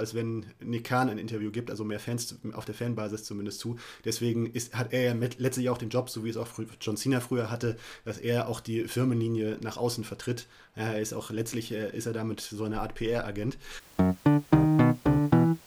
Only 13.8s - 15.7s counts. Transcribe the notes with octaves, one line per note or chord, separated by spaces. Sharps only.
F#2
D3
C2 D#3
B2
C2 D3
B2 E3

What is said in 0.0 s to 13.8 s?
als wenn Nick Khan ein Interview gibt, also mehr Fans auf der Fanbasis zumindest zu. Deswegen ist, hat er ja letztlich auch den Job, so wie es auch John Cena früher hatte, dass er auch die Firmenlinie nach außen vertritt. Ja, er ist auch letztlich, äh, ist er damit so eine Art PR-Agent.